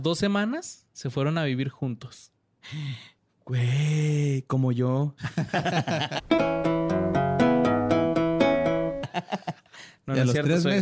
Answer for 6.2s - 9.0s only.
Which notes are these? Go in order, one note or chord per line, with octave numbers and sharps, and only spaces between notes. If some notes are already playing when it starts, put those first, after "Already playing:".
E4
E3 C#4
E3
F#2
C#3
E3 B3
G#2
E3
E3
E2 C#4
E3